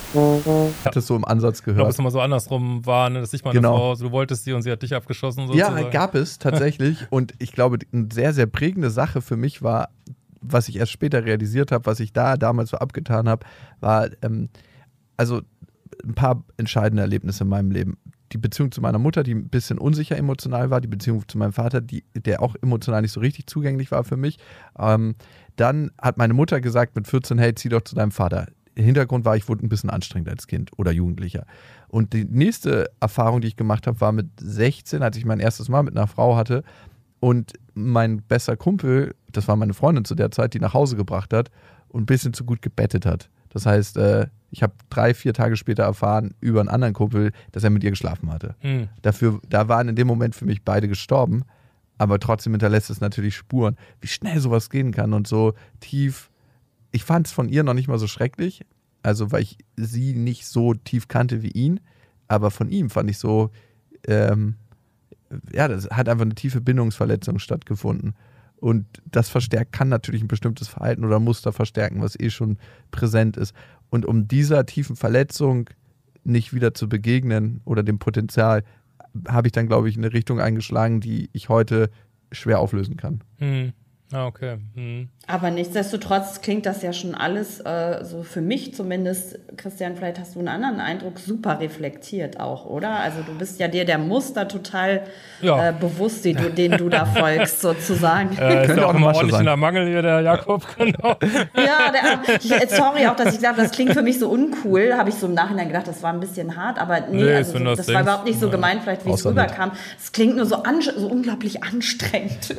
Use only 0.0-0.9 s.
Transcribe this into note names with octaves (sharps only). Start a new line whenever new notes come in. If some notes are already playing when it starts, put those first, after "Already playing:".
D3
D#3